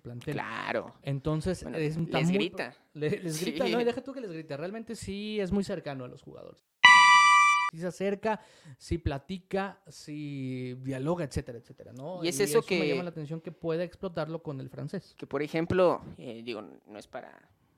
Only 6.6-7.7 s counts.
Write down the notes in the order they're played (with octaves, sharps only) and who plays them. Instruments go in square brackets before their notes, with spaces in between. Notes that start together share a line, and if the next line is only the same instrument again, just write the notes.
[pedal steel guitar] B5 [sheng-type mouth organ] D6